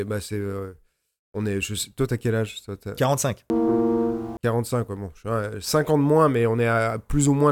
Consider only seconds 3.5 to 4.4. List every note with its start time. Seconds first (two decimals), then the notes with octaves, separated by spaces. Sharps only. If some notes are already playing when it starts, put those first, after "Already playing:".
Already playing: A2 A#3
3.67 A#2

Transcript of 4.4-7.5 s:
45, quoi. Bon, je suis, euh, 5 ans de moins, mais on est à plus ou moins